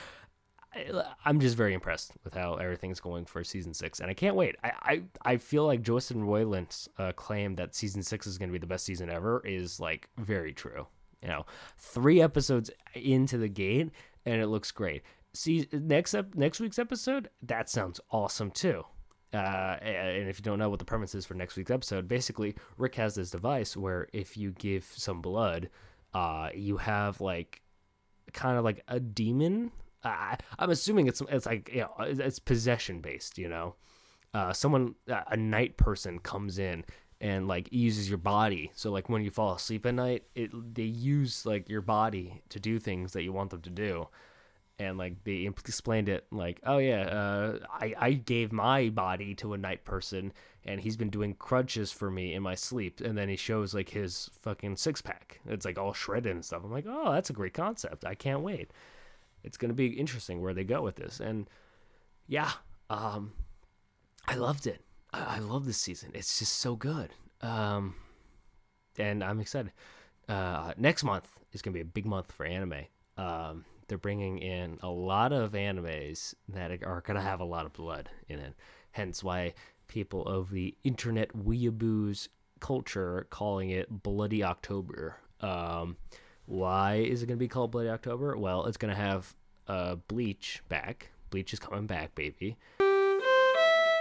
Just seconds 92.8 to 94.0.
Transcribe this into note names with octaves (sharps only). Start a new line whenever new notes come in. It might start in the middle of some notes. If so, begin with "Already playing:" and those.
Already playing: G4
C5
E5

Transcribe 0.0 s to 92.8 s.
I'm just very impressed with how everything's going for season six, and I can't wait. I I, I feel like Justin Roiland's uh, claim that season six is going to be the best season ever is like very true. You know, three episodes into the gate, and it looks great. See next up next week's episode, that sounds awesome too. Uh, and if you don't know what the premise is for next week's episode, basically Rick has this device where if you give some blood, uh, you have like kind of like a demon. Uh, I'm assuming it's it's like you know it's possession based. You know, uh, someone a night person comes in and like uses your body. So like when you fall asleep at night, it they use like your body to do things that you want them to do. And like they explained it like, oh yeah, uh, I I gave my body to a night person, and he's been doing crunches for me in my sleep. And then he shows like his fucking six pack. It's like all shredded and stuff. I'm like, oh, that's a great concept. I can't wait. It's gonna be interesting where they go with this. And yeah, um, I loved it. I, I love this season. It's just so good. Um, and I'm excited. Uh, next month is gonna be a big month for anime. Um, they're bringing in a lot of animes that are gonna have a lot of blood in it. Hence why people of the internet weeaboos culture calling it Bloody October. Um, why is it going to be called Bloody October? Well, it's going to have uh, Bleach back. Bleach is coming back, baby.